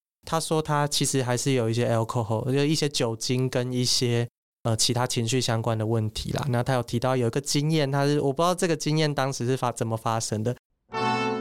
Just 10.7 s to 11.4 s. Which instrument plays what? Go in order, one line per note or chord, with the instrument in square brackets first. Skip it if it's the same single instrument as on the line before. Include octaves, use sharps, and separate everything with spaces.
[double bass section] B2 A3 C4 [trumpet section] F#4 A4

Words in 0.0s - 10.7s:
他说他其实还是有一些 alcohol，就一些酒精跟一些 呃其他情绪相关的问题啦。那他有提到有一个经验，他是我不知道这个经验当时是发怎么发生的。